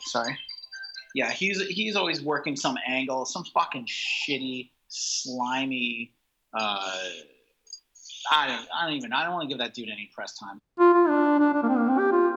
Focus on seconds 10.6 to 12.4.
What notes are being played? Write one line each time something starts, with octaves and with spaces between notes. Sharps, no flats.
F4
F4
D4
D4
D4
A#3
C4
A#3
C4
G4
F4